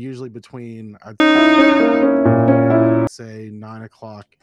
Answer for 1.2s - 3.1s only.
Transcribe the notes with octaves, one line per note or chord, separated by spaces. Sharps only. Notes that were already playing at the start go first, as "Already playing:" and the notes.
Already playing: C#4 D#4
E4
C#4
A#3
C#4
A#2
C#4
E4